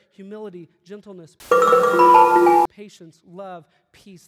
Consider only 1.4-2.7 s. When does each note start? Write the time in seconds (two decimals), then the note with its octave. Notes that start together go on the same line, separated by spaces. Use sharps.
1.51 B4 D6
1.62 E6
1.68 B4 D6
1.83 D6
1.93 F4
1.99 B5
2.14 B4 A5
2.36 F4
2.46 G#5